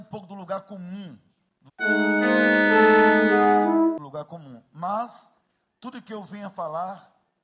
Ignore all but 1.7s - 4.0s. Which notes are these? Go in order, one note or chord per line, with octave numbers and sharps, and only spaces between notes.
G#3 A3 D#4 F#5
A#3 B3 C5
A3 A4
G#4 F#5
E4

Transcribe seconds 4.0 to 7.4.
lugar comum. Mas, tudo que eu venha falar,